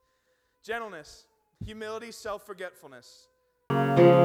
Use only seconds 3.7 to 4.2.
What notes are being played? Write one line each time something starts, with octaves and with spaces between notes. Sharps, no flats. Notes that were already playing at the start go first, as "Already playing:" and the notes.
Already playing: C#3 F#3 A#3
C#3 F3 G#3